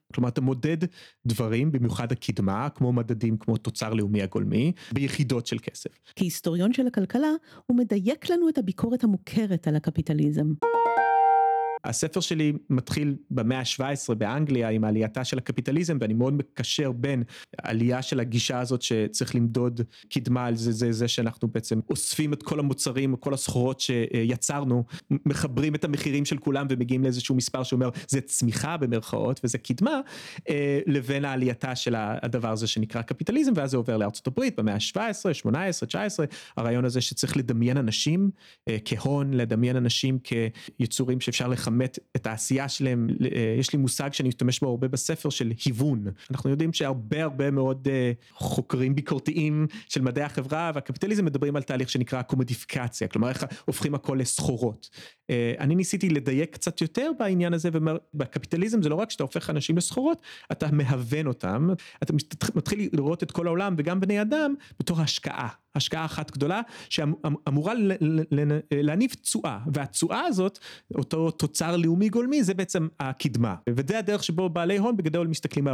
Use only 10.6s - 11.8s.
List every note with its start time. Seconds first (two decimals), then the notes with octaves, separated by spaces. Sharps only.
10.62 A#4
10.74 A#5
10.85 F5
10.97 G5